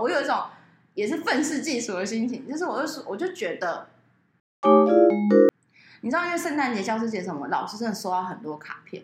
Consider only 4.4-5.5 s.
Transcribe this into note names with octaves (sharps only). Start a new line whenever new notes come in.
A3 D#4 G4 C#5 G#5 D6
E4 F4 G#4 D5 F5
G#3
D4 E4 F#4 A#4 C5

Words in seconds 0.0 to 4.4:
我有一种也是愤世嫉俗的心情，就是我就说，我就觉得。